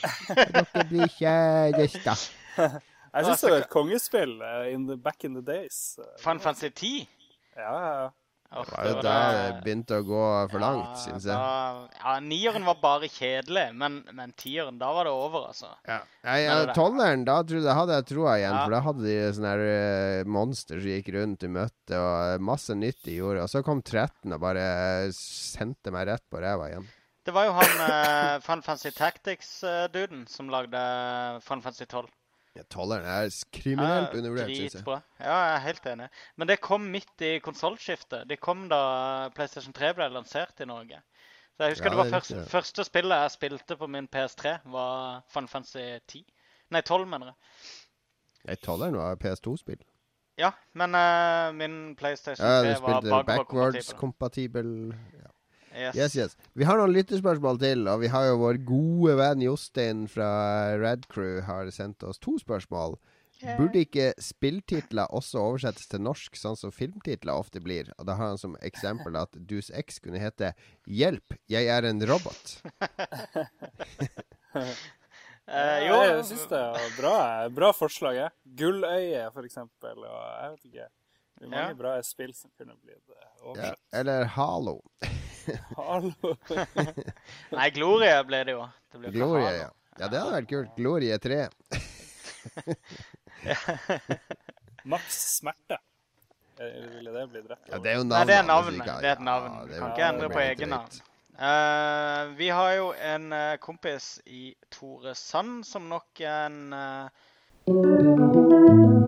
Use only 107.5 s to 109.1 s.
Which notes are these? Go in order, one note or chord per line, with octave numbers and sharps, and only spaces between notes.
F#3
D4
D3
B3
E3
E4
A2
B3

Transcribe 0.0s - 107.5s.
Dere blir kjærester. Jeg syns det var et kongespill eh, in the, back in the days. Fan Fantasy 10? Ja, ja, ja. Det var jo der det begynte å gå for langt, Ja, syns jeg. Da, ja, nieren var bare kjedelig, men, men tieren, da var det over, altså. Ja. Ja, Tolleren, da trodde, jeg- hadde jeg troa igjen. Ja. For da hadde de sånne her eh, monster som gikk rundt i møtte, og eh, masse nytt de gjorde. Og så kom 13 og bare sendte meg rett på ræva igjen. Det var jo han uh, Final Fantasy Tactics-duden som lagde Fun Fancy 12. Ja, Tolleren er kriminelt Ja, undervurdert, syns jeg. Dritbra. Ja, jeg er helt enig. Men det kom midt i konsollskiftet. Det kom da PlayStation 3 ble lansert i Norge. Så jeg husker Ja, det var det første, første spillet jeg spilte på min PS3, var Final Fantasy 10. Nei, 12, mener jeg. Nei, Tolleren var PS2-spill. Ja, men uh, min PlayStation 3 ja, var spilte backwards bakwards-kompatibel. compatible. Yes. Yes, yes. Vi har noen lytterspørsmål til, og vi har jo vår gode venn Jostein fra Red Crew har sendt oss to spørsmål. Burde ikke spilltitler også oversettes til norsk, sånn som filmtitler ofte blir? Og da har han som eksempel at Deuce X kunne hete 'Hjelp, jeg er en robot'. Eh, jo, jeg syns det er bra, bra forslag. Gulløye, for eksempel. Og jeg vet ikke. Det er mange Ja. bra spill som kunne blitt eh, Ja. Eller Halo. Halo. Nei, Gloria ble det jo. Det ble Glorie, ja. Ja, det hadde vært kult. Glorie 3. Maks smerte. Eh, Ville det blitt rett? Ja, det er jo Nei, navnet. det er navnet. Det er et navn. Ja, kan ikke endre på egen navn. Eh, vi har jo en uh, kompis i Tore Sand som nok en, eh,